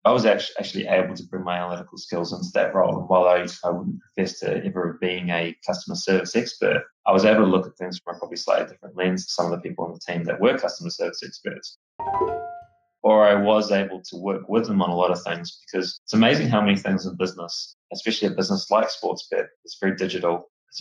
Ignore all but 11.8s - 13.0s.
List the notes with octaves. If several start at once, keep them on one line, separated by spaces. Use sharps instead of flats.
A#5
G5
B5
A4
F5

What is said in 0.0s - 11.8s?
I was actually able to bring my analytical skills into that role. While I, I wouldn't profess to ever being a customer service expert, I was able to look at things from a probably slightly different lens to some of the people on the team that were customer service experts.